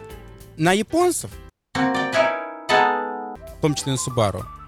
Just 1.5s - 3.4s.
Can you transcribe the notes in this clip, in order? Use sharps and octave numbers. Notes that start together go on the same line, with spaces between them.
A#3 C4 F#4
D5 G5
C#4 D#4 E4 A#4 B4
G#3 B3 D#4 A4 B4 F#5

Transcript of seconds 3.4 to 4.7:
в том числе на Subaru,